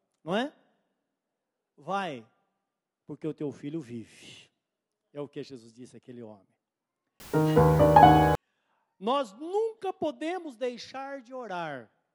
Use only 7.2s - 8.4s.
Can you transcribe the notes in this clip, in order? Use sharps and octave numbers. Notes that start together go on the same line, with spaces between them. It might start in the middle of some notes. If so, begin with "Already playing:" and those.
D#3 A#4
D#2 B4
D#2 D5
G#5
D#2 F#5